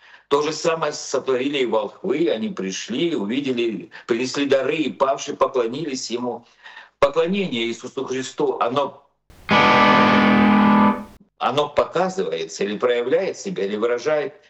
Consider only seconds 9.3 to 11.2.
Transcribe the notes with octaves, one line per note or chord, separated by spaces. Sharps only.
G#3 B3 D4